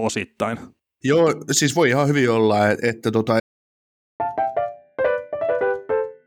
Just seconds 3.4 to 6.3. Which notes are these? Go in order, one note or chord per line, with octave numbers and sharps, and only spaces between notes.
F5 A5
E5 G5
D5 F5
C5
B4 D5
D5
E5
B4 D5
G4 B4
A4 C5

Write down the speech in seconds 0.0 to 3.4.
osittain. Joo, siis voi ihan hyvin olla, että, että tota,